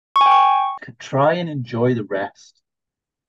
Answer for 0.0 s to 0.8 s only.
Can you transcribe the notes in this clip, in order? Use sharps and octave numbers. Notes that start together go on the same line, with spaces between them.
C#6
G#5
G5
C#6